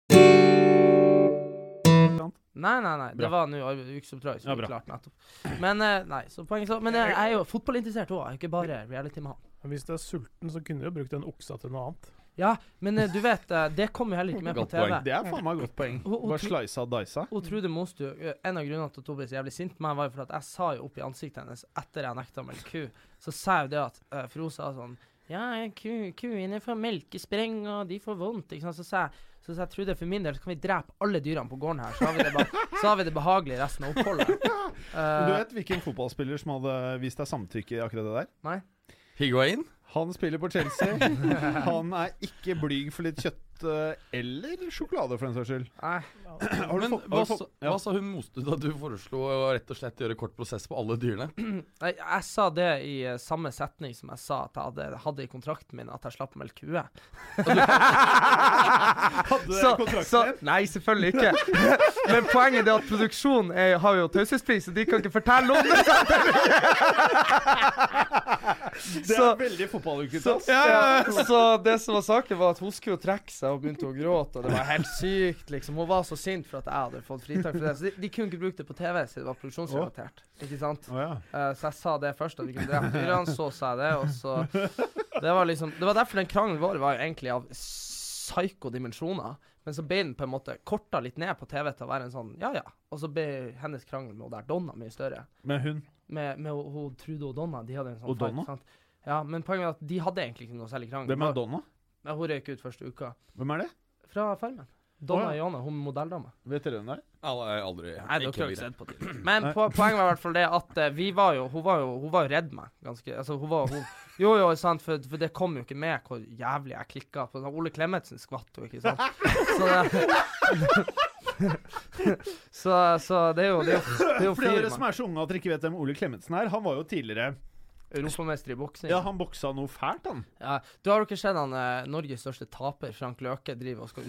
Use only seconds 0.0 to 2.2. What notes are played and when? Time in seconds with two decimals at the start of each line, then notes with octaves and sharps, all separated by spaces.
0.10 D3 G3 F#4
1.85 E3